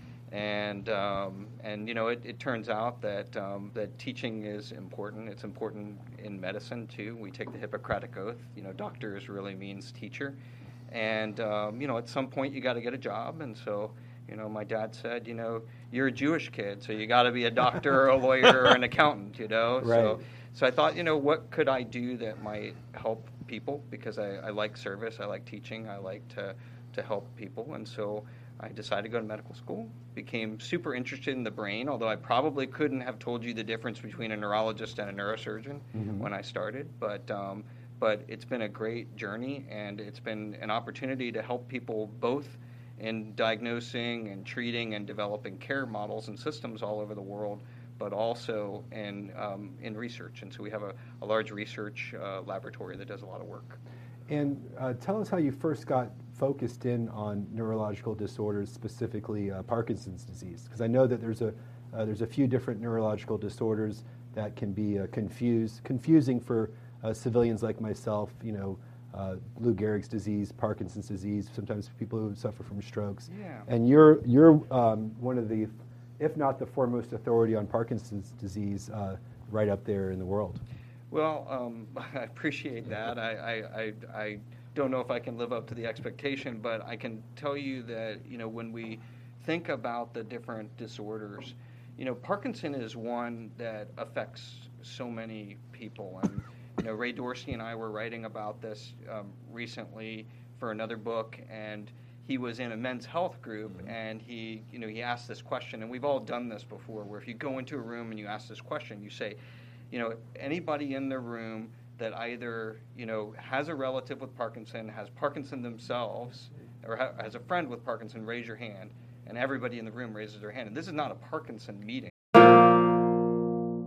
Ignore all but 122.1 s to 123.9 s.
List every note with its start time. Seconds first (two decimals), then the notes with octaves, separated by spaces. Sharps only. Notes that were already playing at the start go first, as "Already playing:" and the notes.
122.34 A#2 F3 A#3